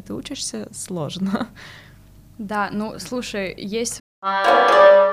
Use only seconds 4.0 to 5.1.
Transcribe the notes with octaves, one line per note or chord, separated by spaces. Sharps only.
G3
A#3 B3 C#4
G#4 D5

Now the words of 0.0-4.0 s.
ты учишься, сложно. Да, ну, слушай, есть